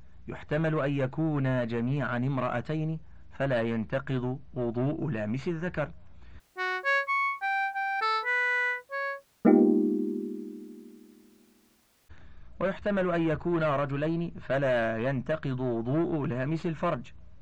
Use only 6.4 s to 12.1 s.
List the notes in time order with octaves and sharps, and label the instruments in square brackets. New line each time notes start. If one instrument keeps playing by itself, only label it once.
[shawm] F#4
C#5
C#6
G5
G5
A4
B4
C#5
[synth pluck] G#3 A#3 B3 D#4 F4 G4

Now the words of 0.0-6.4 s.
يحتمل أن يكونا جميعا امرأتين فلا ينتقض وضوء لامس الذكر.